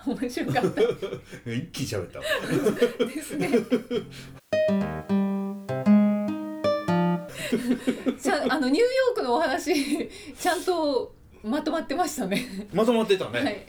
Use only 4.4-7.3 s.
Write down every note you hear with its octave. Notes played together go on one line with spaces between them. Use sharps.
D#5
G3
D#2
G3
C3
G#3
D#4
D5
F3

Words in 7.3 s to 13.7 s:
ちゃんあのニューヨークのお話ちゃんとまとまってましたね。まとまってたね、はい。